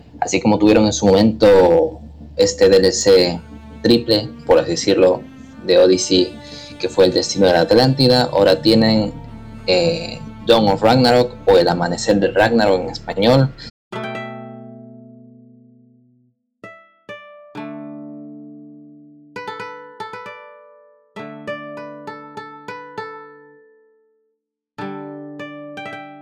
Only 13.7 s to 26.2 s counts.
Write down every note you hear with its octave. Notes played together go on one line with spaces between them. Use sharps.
B2 A3 E5
G5
E5
E5
D5
D3 A3
B4
A4
B4
A4
B4
D5
D3 A3 E5
D5
B4
A4
A4
B4
A4
D3 G3 A4
D5
G5
E5
G5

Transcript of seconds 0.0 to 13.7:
así como tuvieron en su momento este DLC triple, por así decirlo, de Odyssey, que fue el destino de la Atlántida, ahora tienen eh, Dawn of Ragnarok o el amanecer de Ragnarok en español,